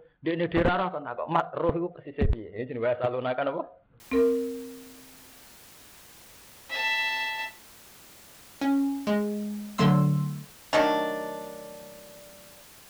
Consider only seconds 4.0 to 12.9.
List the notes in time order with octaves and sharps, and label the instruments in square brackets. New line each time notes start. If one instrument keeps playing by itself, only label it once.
[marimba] C4 A#4
[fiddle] E5 A5
[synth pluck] C#4
G#3
D3 F#3 A3 C6 E6
[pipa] D#3 F#3 A3 D4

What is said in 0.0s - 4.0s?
dene derarah kan takok mat ruh iku pesise piye? Jenenge wa alunaka napa?